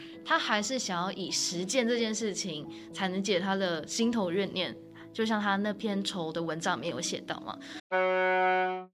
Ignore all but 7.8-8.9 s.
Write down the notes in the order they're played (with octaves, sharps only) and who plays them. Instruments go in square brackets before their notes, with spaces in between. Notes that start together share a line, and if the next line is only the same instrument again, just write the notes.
[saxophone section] F#3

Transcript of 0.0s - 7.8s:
他还是想要以实践这件事情，才能解他的心头怨念。就像他那篇仇的文章没有写到嘛，